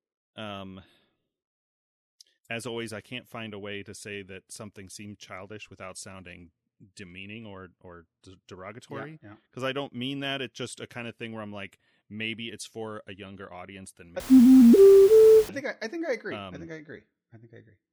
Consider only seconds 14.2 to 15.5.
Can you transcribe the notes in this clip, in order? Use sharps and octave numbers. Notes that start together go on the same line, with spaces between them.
C4
A#3
C4
A#3
A4
G4
A4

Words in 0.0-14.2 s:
Um. As always, I can't find a way to say that something seemed childish without sounding demeaning or or derogatory. Yeah, Because I don't mean that. It's just a kind of thing where I'm like, maybe it's for a younger audience than me.